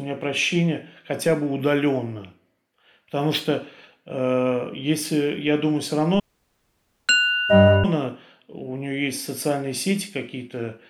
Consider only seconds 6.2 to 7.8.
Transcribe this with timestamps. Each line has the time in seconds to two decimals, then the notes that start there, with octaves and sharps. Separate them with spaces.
7.09 F#6 F7
7.50 G2 G3 D#5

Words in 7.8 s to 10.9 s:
она, у нее есть социальные сети какие-то,